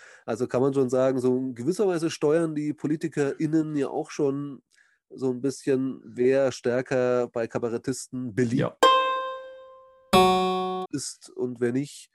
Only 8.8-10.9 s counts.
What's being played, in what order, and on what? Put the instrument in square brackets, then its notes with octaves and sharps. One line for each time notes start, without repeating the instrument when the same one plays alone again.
[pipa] C5
[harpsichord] F#3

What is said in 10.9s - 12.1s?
ist und wer nicht.